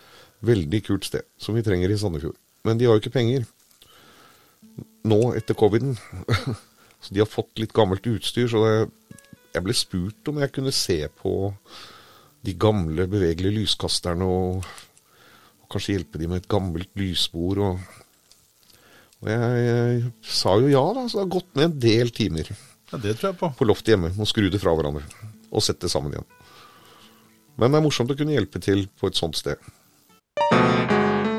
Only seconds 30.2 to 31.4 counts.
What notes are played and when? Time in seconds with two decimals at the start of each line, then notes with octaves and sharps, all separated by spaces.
30.37 D5 A#5
30.51 C#2 B2 F3 A3
30.88 G1 G#3 F#4
31.24 A3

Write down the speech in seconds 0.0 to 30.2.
Veldig kult sted, som vi trenger i Sandefjord. Men de har jo ikke penger nå etter coviden. så de har fått litt gammelt utstyr, så det, jeg ble spurt om jeg kunne se på de gamle bevegelige lyskasterne og, og kanskje hjelpe dem med et gammelt lysbord. Og, og jeg, jeg, sa jo ja, da, så det har gått med en del timer. Ja, det tror jeg på. På loftet hjemme. Må skru det fra hverandre og sette det sammen igjen. Men det er morsomt å kunne hjelpe til på et sånt sted.